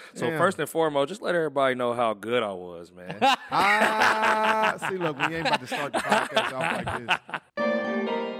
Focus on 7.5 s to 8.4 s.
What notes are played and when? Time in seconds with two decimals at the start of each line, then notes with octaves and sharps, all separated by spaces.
7.57 A2 A#3 C5 D5
7.84 G3 A3 A#3 G5
8.06 A#4 C5 D#5 B5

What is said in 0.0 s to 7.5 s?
So Damn. first and foremost, just let everybody know how good I was, man. Ah, see, look, we ain't about to start the podcast off like this.